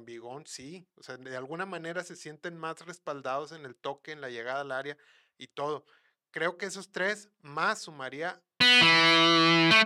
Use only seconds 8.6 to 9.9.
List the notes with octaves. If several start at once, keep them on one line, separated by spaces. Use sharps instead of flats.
B3
E3
A3